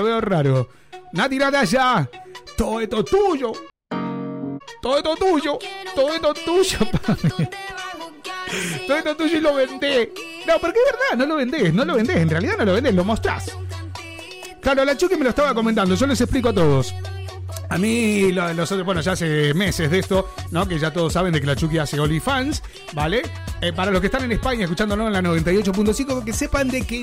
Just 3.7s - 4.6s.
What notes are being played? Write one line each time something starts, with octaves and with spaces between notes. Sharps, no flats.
C#3 F#3 A#3 D#4
C#3